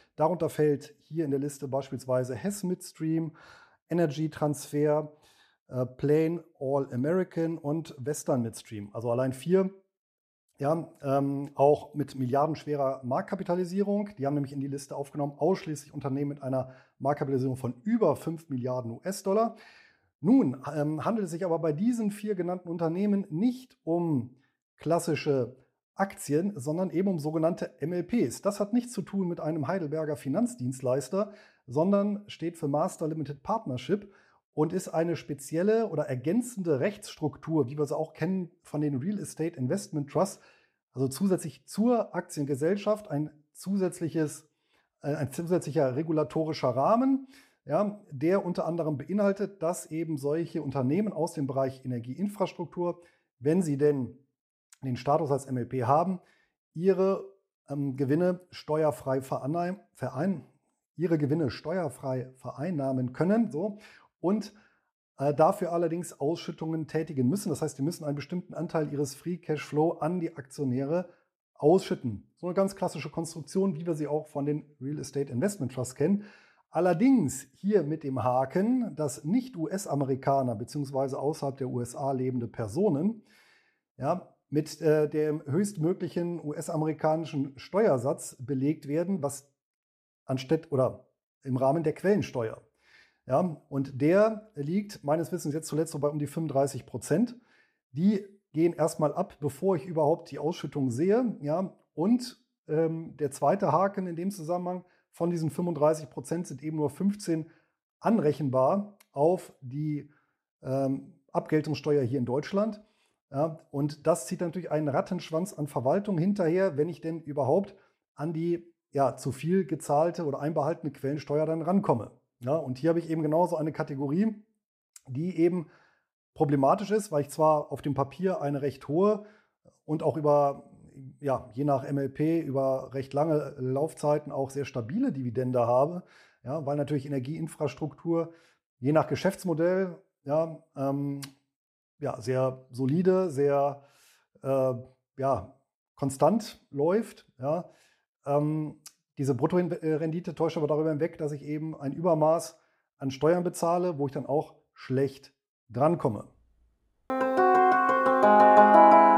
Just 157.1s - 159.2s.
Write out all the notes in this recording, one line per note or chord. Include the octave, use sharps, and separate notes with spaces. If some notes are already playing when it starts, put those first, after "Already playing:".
Already playing: C4
C5
F#4
C5
F#4
C5
C4
G#3
C4
G#3
E4
E4